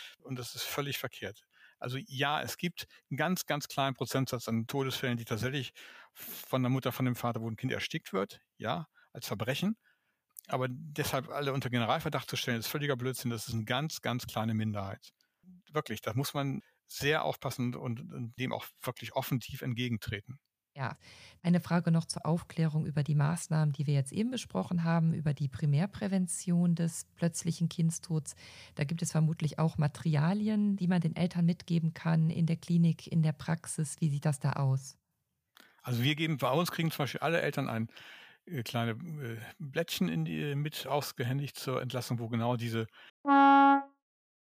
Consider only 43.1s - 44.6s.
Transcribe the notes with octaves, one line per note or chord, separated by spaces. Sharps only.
C#4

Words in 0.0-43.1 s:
und das ist völlig verkehrt. Also ja, es gibt einen ganz, ganz kleinen Prozentsatz an Todesfällen, die tatsächlich von der Mutter, von dem Vater, wo ein Kind erstickt wird, ja, als Verbrechen. Aber deshalb alle unter Generalverdacht zu stellen, ist völliger Blödsinn. Das ist eine ganz, ganz kleine Minderheit. Wirklich, da muss man sehr aufpassen und, und dem auch wirklich offensiv entgegentreten. Ja, eine Frage noch zur Aufklärung über die Maßnahmen, die wir jetzt eben besprochen haben, über die Primärprävention des plötzlichen Kindstods. Da gibt es vermutlich auch Materialien, die man den Eltern mitgeben kann in der Klinik, in der Praxis. Wie sieht das da aus? Also wir geben, bei uns kriegen zum Beispiel alle Eltern ein äh, kleine äh, Blättchen in die, mit ausgehändigt zur Entlassung, wo genau diese